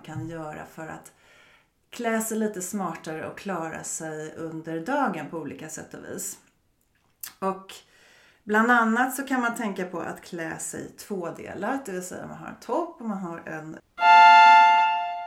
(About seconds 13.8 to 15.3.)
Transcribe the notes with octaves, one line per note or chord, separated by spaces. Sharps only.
F5 A5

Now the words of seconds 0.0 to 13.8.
kan göra för att klä sig lite smartare och klara sig under dagen på olika sätt och vis. Och Bland annat så kan man tänka på att klä sig tvådelat, det vill säga man har en topp och man har en